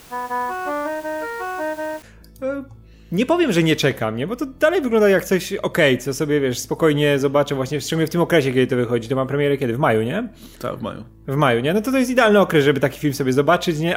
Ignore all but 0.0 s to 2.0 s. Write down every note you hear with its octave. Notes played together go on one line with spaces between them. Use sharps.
B3
B3
F#4
D4
D#4
D#4
A#4
F#4
D#4
D#4